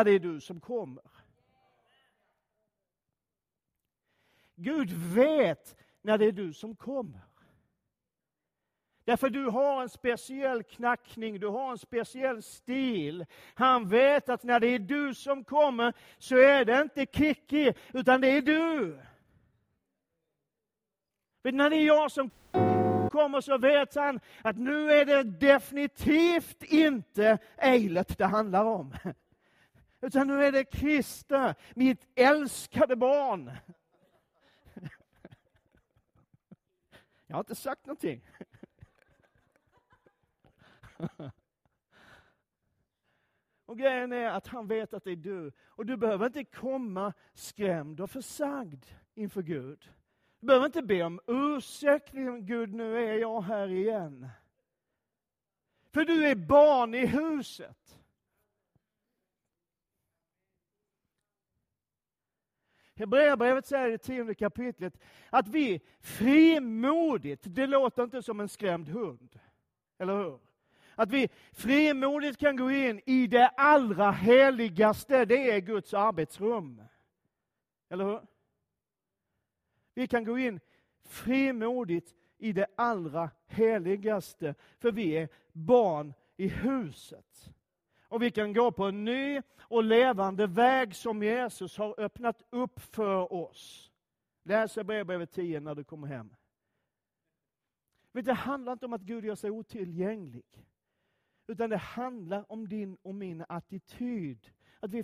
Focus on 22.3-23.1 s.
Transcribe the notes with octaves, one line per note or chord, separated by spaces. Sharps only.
G#2 F3 A3 C4 F#4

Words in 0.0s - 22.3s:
det är du som kommer. Gud vet när det är du som kommer. Därför du har en speciell knackning, du har en speciell stil. Han vet att när det är du som kommer så är det inte Kiki, utan det är du. Men när det är jag som